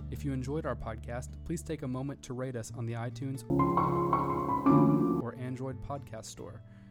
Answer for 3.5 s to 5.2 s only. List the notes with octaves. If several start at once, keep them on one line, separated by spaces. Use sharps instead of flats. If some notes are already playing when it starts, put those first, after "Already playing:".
Already playing: C#2 C#3 F3
C6
C#6
C6
C#6
C6
B5
D2 D3 F3 A#3 C#4 D6